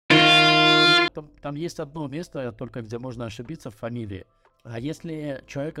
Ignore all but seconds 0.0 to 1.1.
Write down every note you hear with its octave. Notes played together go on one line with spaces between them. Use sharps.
D#3 F4